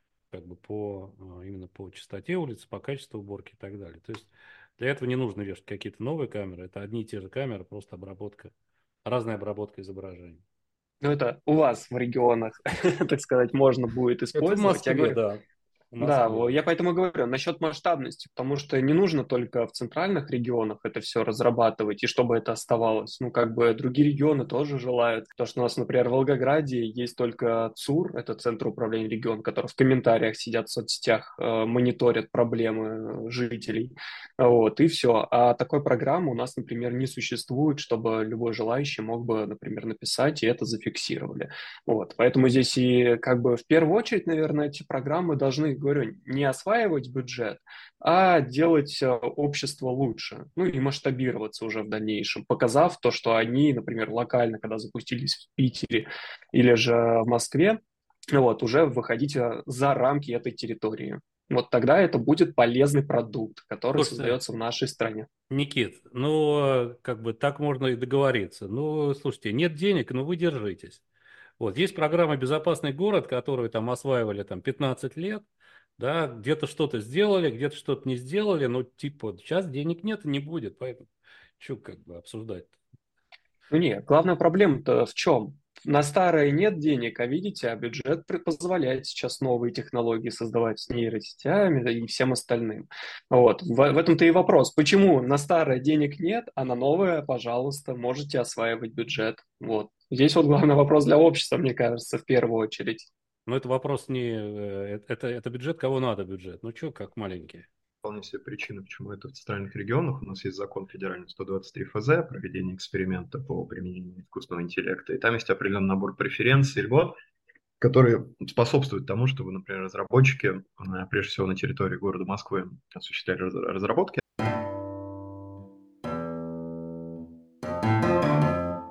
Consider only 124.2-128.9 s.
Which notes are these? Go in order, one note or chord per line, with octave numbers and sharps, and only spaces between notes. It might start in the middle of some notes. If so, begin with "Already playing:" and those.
A2
G2
E2
F2
A2
F2 F3
D2 D3
F2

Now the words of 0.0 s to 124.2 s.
как бы по, а, именно по частоте улицы, по качеству уборки и так далее. То есть для этого не нужно вешать какие-то новые камеры, это одни и те же камеры, просто обработка, разная обработка изображений. Ну, это у вас в регионах, так сказать, можно будет использовать. Это в Москве, говорю, да. Да, я поэтому говорю насчет масштабности, потому что не нужно только в центральных регионах это все разрабатывать, и чтобы это оставалось. Ну, как бы другие регионы тоже желают. То, что у нас, например, в Волгограде есть только ЦУР, это Центр управления регион, который в комментариях сидят в соцсетях, э, мониторят проблемы жителей. Вот, и все. А такой программы у нас, например, не существует, чтобы любой желающий мог бы, например, написать, и это зафиксировали. Вот, поэтому здесь и как бы в первую очередь, наверное, эти программы должны говорю, не осваивать бюджет, а делать э, общество лучше, ну и масштабироваться уже в дальнейшем, показав то, что они, например, локально, когда запустились в Питере или же в Москве, вот, уже выходить э, за рамки этой территории. Вот тогда это будет полезный продукт, который Слушайте, создается в нашей стране. Никит, ну, как бы так можно и договориться. Ну, слушайте, нет денег, но вы держитесь. Вот, есть программа «Безопасный город», которую там осваивали там 15 лет да, где-то что-то сделали, где-то что-то не сделали, но типа сейчас денег нет и не будет, поэтому что как бы обсуждать? Ну нет, главная проблема-то в чем? На старое нет денег, а видите, а бюджет позволяет сейчас новые технологии создавать с нейросетями и всем остальным. Вот. В, в этом-то и вопрос. Почему на старое денег нет, а на новое, пожалуйста, можете осваивать бюджет? Вот. Здесь вот главный вопрос для общества, мне кажется, в первую очередь. Но это вопрос не... Э, это, это бюджет, кого надо бюджет. Ну что, как маленькие? Вполне себе причины, почему это в центральных регионах. У нас есть закон федеральный 123 ФЗ, проведение эксперимента по применению искусственного интеллекта. И там есть определенный набор преференций, льгот, которые способствуют тому, чтобы, например, разработчики, э, прежде всего на территории города Москвы, осуществляли разработки